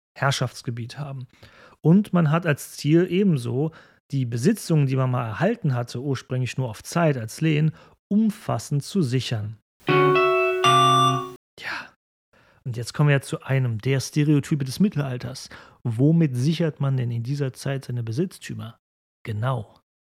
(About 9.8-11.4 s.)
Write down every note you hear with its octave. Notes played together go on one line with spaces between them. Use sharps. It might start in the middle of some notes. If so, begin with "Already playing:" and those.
D3 C#4 F#4
E5
C3 F5 D6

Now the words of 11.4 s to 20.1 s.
Ja. Und jetzt kommen wir zu einem der Stereotype des Mittelalters. Womit sichert man denn in dieser Zeit seine Besitztümer? Genau.